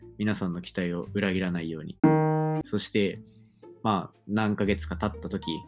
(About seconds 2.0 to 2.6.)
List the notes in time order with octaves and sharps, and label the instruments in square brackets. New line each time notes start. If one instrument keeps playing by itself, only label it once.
[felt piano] D#3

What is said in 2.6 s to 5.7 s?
そしてまあ何ヶ月か経った時